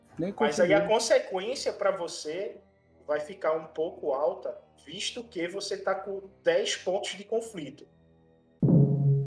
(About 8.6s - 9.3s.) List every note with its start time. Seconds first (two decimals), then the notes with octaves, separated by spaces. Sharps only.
8.63 C3
8.68 F3
8.74 C#3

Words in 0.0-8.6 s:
Nem Mas aí a consequência para você vai ficar um pouco alta, visto que você está com 10 pontos de conflito.